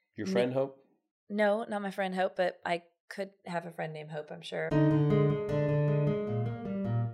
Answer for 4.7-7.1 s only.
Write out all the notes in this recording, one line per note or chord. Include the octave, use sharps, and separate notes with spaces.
D3 D#4
D3
G#3
G#3
D3 D4
D3
G#3
G#3
A#2
A#3
G3
A#2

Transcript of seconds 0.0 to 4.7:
Your friend Hope? No, not my friend Hope, but I could have a friend named Hope, I'm sure,